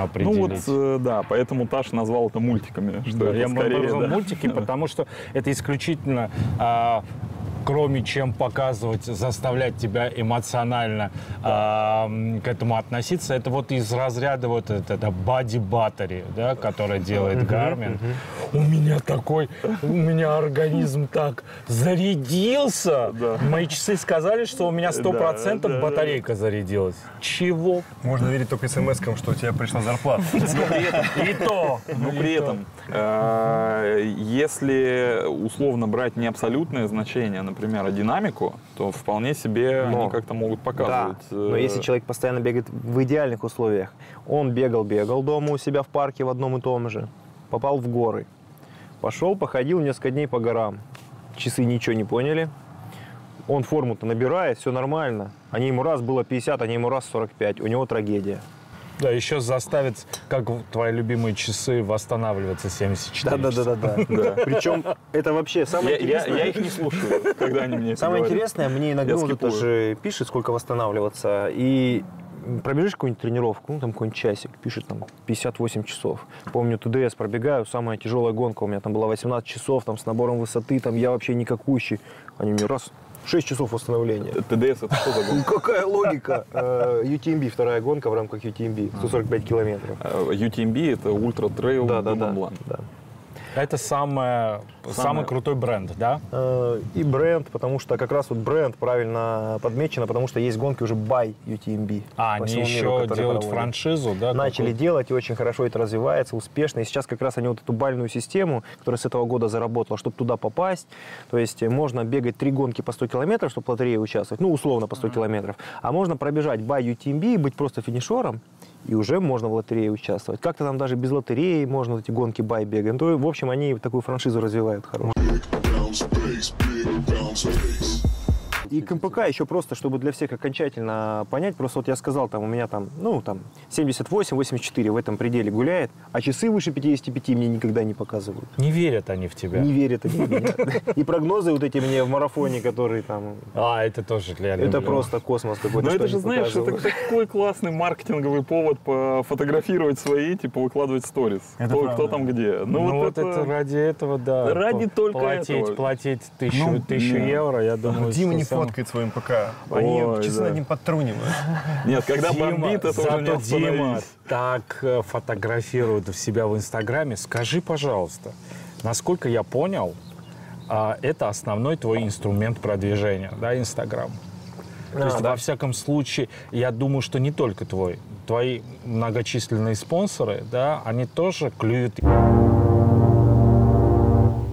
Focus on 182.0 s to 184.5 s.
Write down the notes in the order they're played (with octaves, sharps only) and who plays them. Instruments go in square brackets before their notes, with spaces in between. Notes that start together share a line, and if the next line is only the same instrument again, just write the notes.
[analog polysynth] C#2 G2 A#2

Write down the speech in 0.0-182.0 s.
Ну определить. вот, э, да, поэтому Таш назвал это мультиками. Что Да, это я скорее, назвал да. мультики, потому что это исключительно а, кроме чем показывать, заставлять тебя эмоционально а, м, к этому относиться, это вот из разряда вот это, это body battery, да, которое делает Garmin. У меня такой, у меня организм так зарядился. Да. Мои часы сказали, что у меня 100% Да, да, батарейка зарядилась. Чего? Можно верить только смс-кам, что у тебя пришла зарплата. И то. Но и при то. этом, э, если условно брать не абсолютное значение, например, а динамику, то вполне себе Но. они как-то могут Да, показывать. но э, если человек постоянно бегает в идеальных условиях, он бегал-бегал дома у себя в парке в одном и том же, попал в горы, пошел, походил несколько дней по горам, часы ничего не поняли, он форму-то набирает, все нормально, они ему раз было 50, они ему раз 45, у него трагедия. Да, еще заставит, как твои любимые часы, восстанавливаться 74 Да, да, да, да, да. Причем это вообще самое Я, интересное. я их не слушаю, когда они мне Самое говорят. интересное, мне иногда Я вот это скипую. же пишет, сколько восстанавливаться, и пробежишь какую-нибудь тренировку, ну, там какой-нибудь часик, пишет там 58 часов. Помню, ТДС пробегаю, самая тяжелая гонка у меня там была 18 часов, там с набором высоты, там я вообще никакущий. Они мне раз, 6 часов восстановления. ТДС это что за гонка? Ну, Какая логика? Э, UTMB, вторая гонка в рамках UTMB, 145 километров. Э, UTMB это ультра трейл Да, да, да. Да. Это самое, самый Самое- крутой бренд, да? Э, И бренд, потому что как раз вот бренд правильно подмечено, потому что есть гонки уже by UTMB. А, они миру, еще делают проводят. франшизу, да? Начали какую-то? делать, и очень хорошо это развивается, успешно. И сейчас как раз они вот эту бальную систему, которая с этого года заработала, чтобы туда попасть, то есть э, можно бегать три гонки по 100 километров, чтобы в лотерее участвовать, ну, условно по 100 километров, а можно пробежать by UTMB и быть просто финишером, и уже можно в лотерее участвовать. Как-то там даже без лотереи можно эти гонки бай бегаем. То, в общем, они такую франшизу развивают хорошую. И КМПК еще просто, чтобы для всех окончательно понять, просто вот я сказал, там у меня там, ну, там 78-84 в этом пределе гуляет, а часы выше 55 мне никогда не показывают. Не верят они в тебя. Не верят они в меня. И прогнозы вот эти мне в марафоне, которые там, А, это тоже для это просто космос какой-то. Ну что это же, знаешь, это такой классный маркетинговый повод пофотографировать свои, типа выкладывать сторис. Это Кто, там где. Ну, Ну, вот, это, ради этого, да. Ради только платить, этого. Платить тысячу, Ну, евро, я думаю, Дима не сам- фоткает своим ПК. Они Ой, часы да. над ним подтрунивают. Нет, когда Дима, бомбит, это уже не Дима так э, фотографирует в себя в Инстаграме. Скажи, пожалуйста, насколько я понял, а, это основной твой инструмент продвижения, да, Инстаграм? То А, есть, да. во всяком случае, я думаю, что не только твой. Твои многочисленные спонсоры, да, они тоже клюют